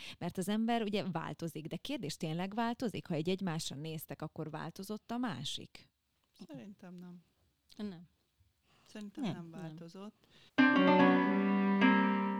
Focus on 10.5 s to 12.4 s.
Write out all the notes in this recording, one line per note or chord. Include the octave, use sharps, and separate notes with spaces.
C4 D4
F#3 C#4
D4
B3 C#4
G3
A#3 C4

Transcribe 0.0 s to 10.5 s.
Mert az ember ugye változik, de kérdés tényleg változik? Ha egy egymásra néztek, akkor változott a másik? Szerintem nem. Nem. Szerintem nem, nem változott.